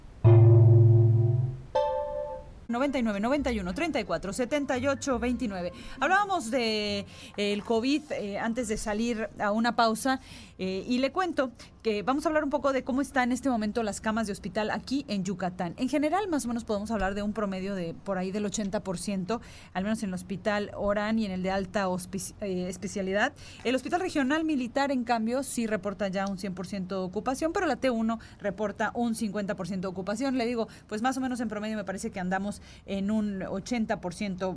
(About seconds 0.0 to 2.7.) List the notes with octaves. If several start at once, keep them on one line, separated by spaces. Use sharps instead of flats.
A2 C3 F4
C5 D5 A5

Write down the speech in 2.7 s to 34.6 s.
99 91 34 78 29. Hablábamos de eh, el COVID eh, antes de salir a una pausa y le cuento que vamos a hablar un poco de cómo están en este momento las camas de hospital aquí en Yucatán. En general, más o menos podemos hablar de un promedio de por ahí del 80%, al menos en el hospital Orán y en el de alta eh, especialidad. El hospital regional militar, en cambio, sí reporta ya un 100% de ocupación, pero la T1 reporta un 50% de ocupación. Le digo, pues más o menos en promedio me parece que andamos en un 80%